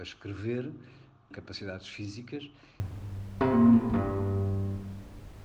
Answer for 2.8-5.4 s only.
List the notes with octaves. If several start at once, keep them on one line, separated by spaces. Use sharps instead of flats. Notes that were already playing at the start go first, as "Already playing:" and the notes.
Already playing: G2
C3
A#2
A2
F2
G2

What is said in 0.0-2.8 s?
escrever, capacidades físicas,